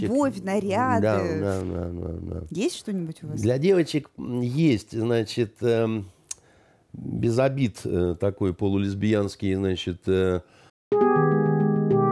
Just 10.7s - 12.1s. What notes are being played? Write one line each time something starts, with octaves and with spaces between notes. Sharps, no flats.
G#4
B3 G4
D#3
G#3
D#3
G#3
D#3
B2 G4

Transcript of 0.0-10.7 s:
любовь, наряды. Да, да, да, да, да. Есть что-нибудь у вас? Для девочек есть, значит, э, без обид э, такой полулесбиянский, значит, э,